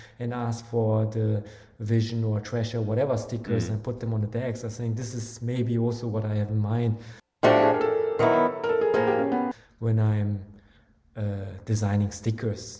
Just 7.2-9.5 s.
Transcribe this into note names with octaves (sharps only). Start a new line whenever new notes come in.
A2 F3 A3 D4 F#4 G4
G#4
A#4
A4
D#3 F#3 B3 E4
A#4
A4
G#4
A2 F3 A#3 G#4
G4
C#4
B3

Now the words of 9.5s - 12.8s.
when I'm uh, designing stickers.